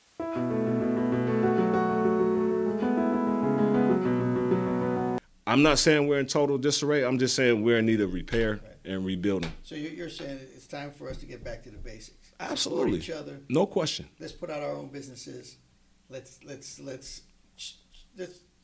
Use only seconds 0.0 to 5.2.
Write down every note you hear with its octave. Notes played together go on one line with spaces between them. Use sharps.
E4
B2
A3
B2
B2
B2
B2
A3
F#4
F#3
F#4
A3
F#3
F#3
A3
A3
G#3
B3
E4
E4
G#3
C#3
G#3
B3
F#3
B2
B2
B2
F#3
B2
B3
B3